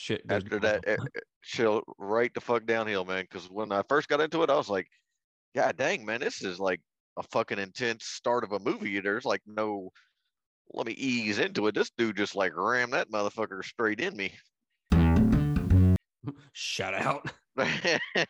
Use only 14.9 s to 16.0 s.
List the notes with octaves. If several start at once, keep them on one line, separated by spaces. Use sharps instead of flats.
E2
D1
D3
F2
F#2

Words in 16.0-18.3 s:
shut out.